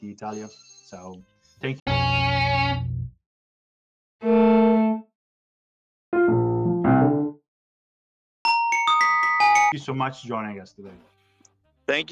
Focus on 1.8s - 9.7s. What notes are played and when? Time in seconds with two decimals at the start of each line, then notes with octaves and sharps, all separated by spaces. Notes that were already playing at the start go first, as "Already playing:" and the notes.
1.87 B1 F2 C#4
4.23 A3 A#4
6.13 F4
6.28 A#1
6.65 F3
6.84 C2
7.01 D3
8.45 A#5
8.72 C#7
8.87 D#6
9.01 B6
9.23 B6
9.40 G#5
9.55 C#7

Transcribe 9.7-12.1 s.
you so much for joining us today. Thank